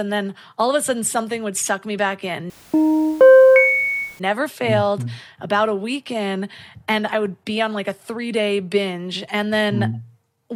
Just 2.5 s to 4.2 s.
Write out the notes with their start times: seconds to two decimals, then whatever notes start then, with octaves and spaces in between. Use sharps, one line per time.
2.74 D#4
3.21 C5
3.56 C#7